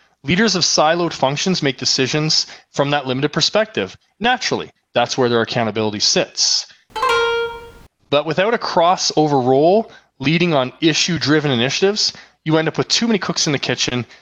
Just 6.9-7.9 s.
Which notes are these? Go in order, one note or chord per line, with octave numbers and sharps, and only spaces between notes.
A4
C5
A#4